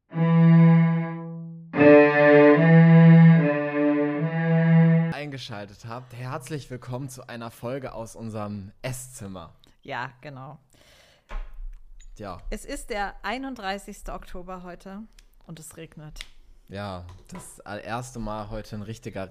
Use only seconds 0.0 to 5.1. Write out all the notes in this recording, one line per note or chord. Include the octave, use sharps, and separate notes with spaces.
E3
D3
E3
D3
E3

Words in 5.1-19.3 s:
eingeschaltet habt. Herzlich willkommen zu einer Folge aus unserem Esszimmer. Ja, genau. Ja. Es ist der 31. Oktober heute und es regnet. Ja, das erste Mal heute ein richtiger